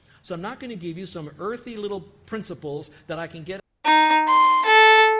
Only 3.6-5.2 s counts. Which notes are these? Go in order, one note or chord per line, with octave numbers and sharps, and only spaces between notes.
D#4
C6
A4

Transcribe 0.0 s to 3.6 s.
So, I'm not going to give you some earthy little principles that I can get